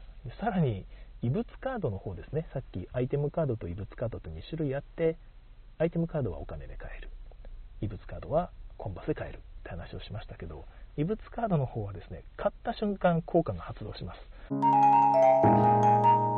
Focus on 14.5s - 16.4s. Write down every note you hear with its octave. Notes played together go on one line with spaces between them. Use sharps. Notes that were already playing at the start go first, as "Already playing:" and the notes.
Already playing: C#3 G#3
A#5
G#5
G#5
A#5
G#5
E5
G5
A#2 G#3 D#4 G#5
G#5
G#5
A#5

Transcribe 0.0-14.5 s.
す。でさらに異物カードの方ですね。さっきアイテムカードと異物カードと2種類あって アイテムカードはお金で買える。異物カードはコンパスで買えるって話をしましたけど異物カードの方はですね買った瞬間効果が発動します。